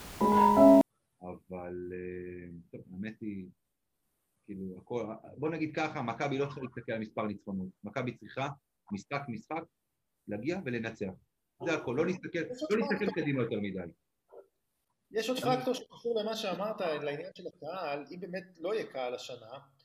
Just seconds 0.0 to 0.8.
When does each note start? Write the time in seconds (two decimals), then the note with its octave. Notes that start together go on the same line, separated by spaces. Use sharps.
0.21 G#3 B5
0.32 B5
0.38 A#5
0.57 C#4 E5